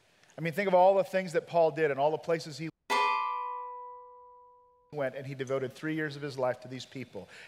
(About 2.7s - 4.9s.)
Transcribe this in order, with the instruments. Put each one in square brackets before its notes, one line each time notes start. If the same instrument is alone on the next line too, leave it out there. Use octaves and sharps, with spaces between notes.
[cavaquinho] B4 A5 C6 D6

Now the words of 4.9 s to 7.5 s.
went, and he devoted three years of his life to these people.